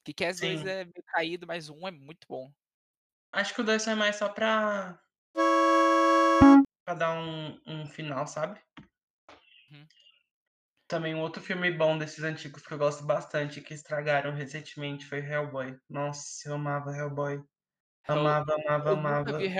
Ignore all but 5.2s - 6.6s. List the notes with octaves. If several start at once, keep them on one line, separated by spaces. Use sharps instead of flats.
E4 C#5
C#4